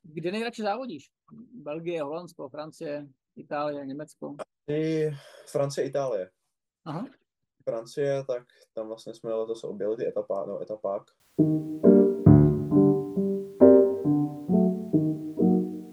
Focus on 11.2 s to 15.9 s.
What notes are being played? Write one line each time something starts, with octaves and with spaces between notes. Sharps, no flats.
D#3
G3 A#3 D4
D2
D3 G3
G3
C4 G4 A#4 D5
D3
F#3 A3
D#3
F#3 A#3 D#4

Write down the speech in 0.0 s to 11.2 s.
Kde nejradši závodíš? Belgie, Holandsko, Francie, Itálie, Německo? Francie, Itálie. Aha. Francie, tak tam vlastně jsme letos objeli ty etapa, no, etapák,